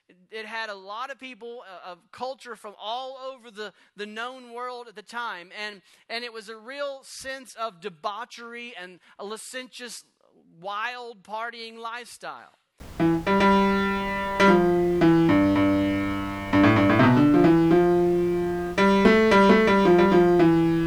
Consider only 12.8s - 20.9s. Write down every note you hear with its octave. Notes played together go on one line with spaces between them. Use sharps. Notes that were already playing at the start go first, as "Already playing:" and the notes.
E3
G3
G3
G3
F3
E3
G2
G2
G2
A2
G2
A2
C3
B2
D3
F3
E3
F3
G3
A3
G3
A3
G3
F3
G3
F3
E3